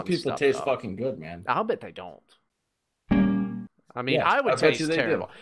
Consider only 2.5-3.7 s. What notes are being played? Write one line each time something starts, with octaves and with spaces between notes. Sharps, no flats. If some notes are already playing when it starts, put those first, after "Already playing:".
A#2 G3 A#3 C#4